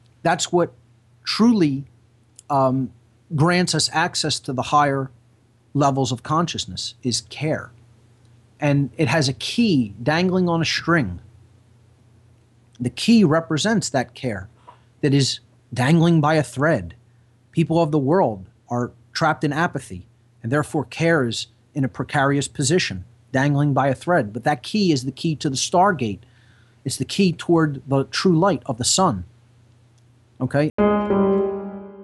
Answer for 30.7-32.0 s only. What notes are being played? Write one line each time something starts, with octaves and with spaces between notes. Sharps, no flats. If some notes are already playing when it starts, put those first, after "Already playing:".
G#3
G3